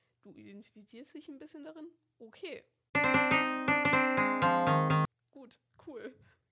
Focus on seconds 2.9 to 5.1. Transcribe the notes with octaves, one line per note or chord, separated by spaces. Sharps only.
D4
C4
D4
D#4
D4
D4
C4
G#3
F3
D#3
D#3